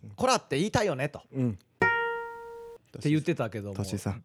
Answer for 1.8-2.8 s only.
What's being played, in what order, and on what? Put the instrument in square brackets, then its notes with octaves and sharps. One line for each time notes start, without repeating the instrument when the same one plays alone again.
[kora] A#4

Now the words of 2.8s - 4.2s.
て言ってたけどもさん。